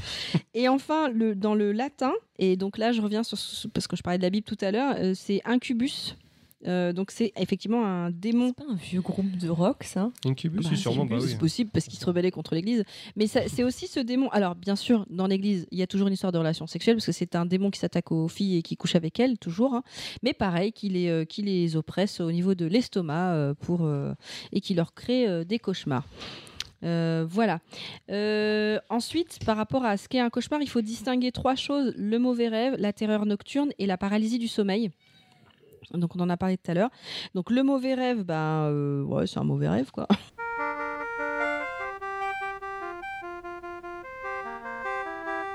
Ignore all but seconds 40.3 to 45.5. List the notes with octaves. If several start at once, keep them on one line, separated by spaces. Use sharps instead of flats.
A#4
D4
A#4
A#4
D4
F5
C5
G4
G4
G5
G4
G4
F4
G5
F4
F4
F4
F4
C5
G4
A#3
C5
G4
E4
G4